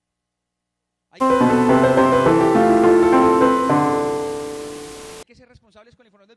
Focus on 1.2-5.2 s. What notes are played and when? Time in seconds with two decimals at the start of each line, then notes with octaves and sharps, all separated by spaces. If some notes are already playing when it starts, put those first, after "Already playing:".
Already playing: C4 C5
1.30 B4
1.40 B2
1.50 A4
1.69 C3 B4
1.83 C5
1.97 C3 C5
2.12 B4
2.26 E3 A4
2.40 G4
2.55 A3 F4
2.69 E4
2.84 F4 A4
3.03 A4
3.12 C4
3.22 A4
3.41 C4 B4
3.70 D3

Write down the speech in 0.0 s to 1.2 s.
¿Hay